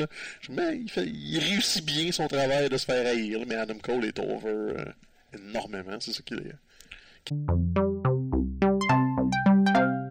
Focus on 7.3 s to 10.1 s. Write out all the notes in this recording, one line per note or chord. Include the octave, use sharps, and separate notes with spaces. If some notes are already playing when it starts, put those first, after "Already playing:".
Already playing: D3
F2
G3
C3
C2
G3
C6
C3 A5
C2
G5
G3
G5
C3 F5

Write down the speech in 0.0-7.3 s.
Là. Mais il, fait, il réussit bien son travail de se faire haïr. Mais Adam Cole est over euh, énormément. C'est ça qu'il est